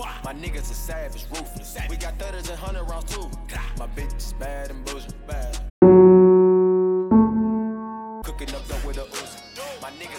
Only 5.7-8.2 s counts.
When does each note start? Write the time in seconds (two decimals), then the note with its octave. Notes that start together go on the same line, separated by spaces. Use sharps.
5.82 F#3
7.11 A3